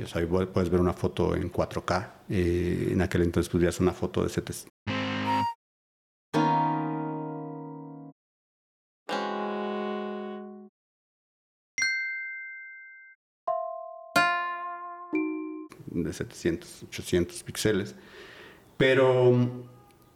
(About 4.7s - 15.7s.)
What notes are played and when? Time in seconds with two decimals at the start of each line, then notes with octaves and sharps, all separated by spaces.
4.87 G#2 C4
5.26 A#5
6.34 D#3 A#3 B3 C#4 D#4 F4
9.09 E3 G#3 C4 C#4 F#4
11.78 G6 C7
13.47 E5 F5 C6
14.16 F4
15.13 D#4 F#4 D7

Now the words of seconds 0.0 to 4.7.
O sea, hoy puedes ver una foto en 4K. eh, en aquel entonces podrías una foto de, sete-